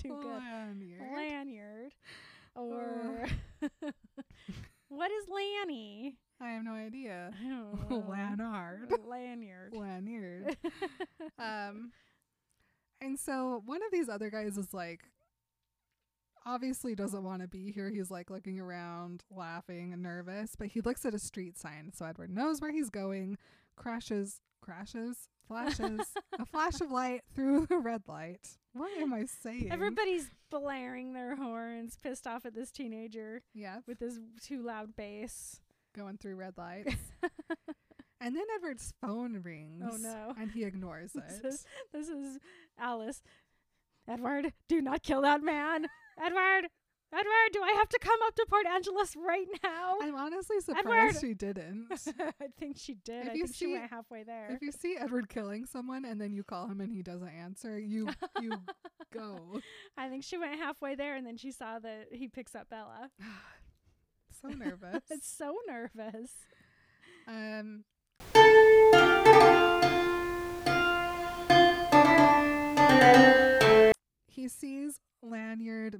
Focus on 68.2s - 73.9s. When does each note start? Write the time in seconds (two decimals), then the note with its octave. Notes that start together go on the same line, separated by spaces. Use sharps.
68.35 A4
68.93 F4
68.98 G4
69.25 A4
69.33 G4
69.40 F4
69.82 F4
70.66 F4
71.50 F4
71.92 D4
72.05 E4
72.18 D4
72.77 D4
72.89 C4
73.01 B3
73.14 C4
73.61 A3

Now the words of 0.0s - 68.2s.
too good. Lanyard. Lanyard. Or what is Lanny? I have no idea. I don't know. Lanard. Lanyard. Lanyard. um, and so one of these other guys is like, obviously doesn't want to be here. He's like looking around, laughing and nervous, but he looks at a street sign. So Edward knows where he's going, crashes, crashes, flashes, a flash of light through the red light. What am I saying? Everybody's blaring their horns, pissed off at this teenager yeah, with his too loud bass. going through red lights. and then Edward's phone rings. Oh, no. And he ignores This it. is, this is Alice. Edward, do not kill that man. Edward, Edward, do I have to come up to Port Angeles right now? I'm honestly surprised Edward! she didn't. I think she did. If I you think she see- went halfway there. if you see Edward killing someone and then you call him and he doesn't answer, you you go. I think she went halfway there and then she saw that he picks up Bella. So nervous. It's so nervous. Um,